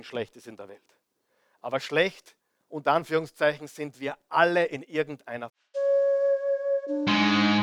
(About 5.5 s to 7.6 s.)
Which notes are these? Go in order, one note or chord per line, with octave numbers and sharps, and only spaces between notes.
C#5
D4
G#2 G#3